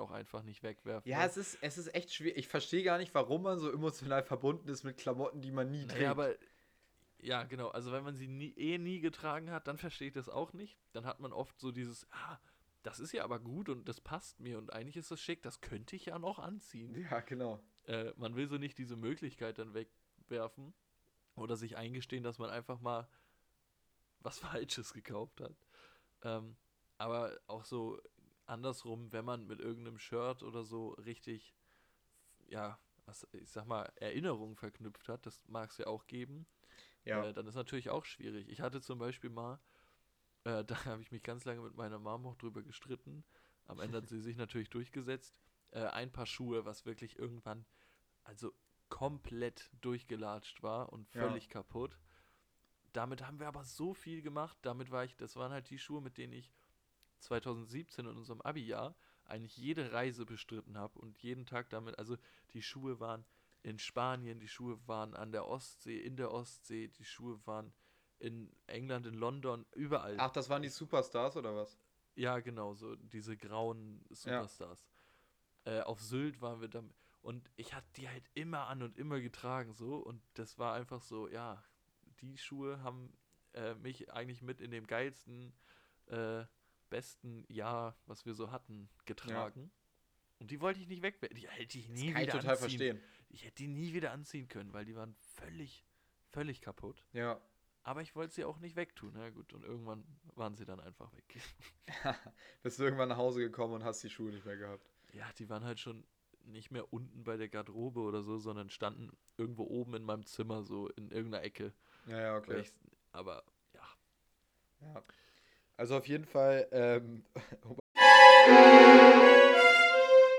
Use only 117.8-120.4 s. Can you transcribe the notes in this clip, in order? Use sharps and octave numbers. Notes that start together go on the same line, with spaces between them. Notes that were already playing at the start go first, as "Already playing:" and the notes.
C5 C#5 G#5 A5 B5
B3 C4 F#4 G#4 A#4 B4
B4 C#5
F5
C5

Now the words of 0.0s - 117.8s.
auch einfach nicht wegwerfen. Ja, es ist, es ist echt schwierig. Ich verstehe gar nicht, warum man so emotional verbunden ist mit Klamotten, die man nie trägt. Naja, aber ja, genau. Also wenn man sie nie, eh nie getragen hat, dann verstehe ich das auch nicht. Dann hat man oft so dieses, ah, das ist ja aber gut und das passt mir und eigentlich ist das schick, das könnte ich ja noch anziehen. ja, genau. Äh, man will so nicht diese Möglichkeit dann wegwerfen oder sich eingestehen, dass man einfach mal was Falsches gekauft hat. Ähm, aber auch so andersrum, wenn man mit irgendeinem Shirt oder so richtig, ja, was, ich sag mal, Erinnerungen verknüpft hat, das mag es ja auch geben, Ja. äh, dann ist natürlich auch schwierig. Ich hatte zum Beispiel mal, äh, da habe ich mich ganz lange mit meiner Mom auch drüber gestritten. Am Ende hat sie sich natürlich durchgesetzt. Äh, ein paar Schuhe, was wirklich irgendwann, also komplett durchgelatscht war und Ja. völlig kaputt. Damit haben wir aber so viel gemacht. Damit war ich, das waren halt die Schuhe, mit denen ich 2017 in unserem Abi-Jahr eigentlich jede Reise bestritten habe und jeden Tag damit, also die Schuhe waren in Spanien, die Schuhe waren an der Ostsee, in der Ostsee, die Schuhe waren in England, in London, überall. Ach, das waren die Superstars oder was? Ja, genau, so diese grauen Superstars. Äh, auf Sylt waren wir dann und ich hatte die halt immer an und immer getragen so und das war einfach so, ja, die Schuhe haben äh, mich eigentlich mit in dem geilsten, äh, besten Jahr, was wir so hatten, getragen. Und die wollte ich nicht weg, die hätte ich nie Kann ich wieder total anziehen. verstehen. Ich hätte die nie wieder anziehen können, weil die waren völlig, völlig kaputt. Ja. Aber ich wollte sie auch nicht wegtun. Na gut, und irgendwann waren sie dann einfach weg. Bist du irgendwann nach Hause gekommen und hast die Schuhe nicht mehr gehabt. Ja, die waren halt schon nicht mehr unten bei der Garderobe oder so, sondern standen irgendwo oben in meinem Zimmer, so in irgendeiner Ecke. Ja, ja, okay. Ich, aber ja, Ja. Also auf jeden Fall, ähm, um